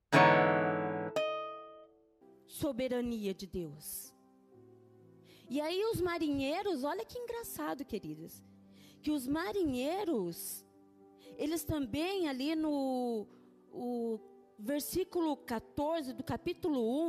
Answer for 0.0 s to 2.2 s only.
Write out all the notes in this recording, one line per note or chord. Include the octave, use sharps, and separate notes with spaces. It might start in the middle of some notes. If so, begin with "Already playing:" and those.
G#2 D3 E3 B3 D#4 C#5
D#5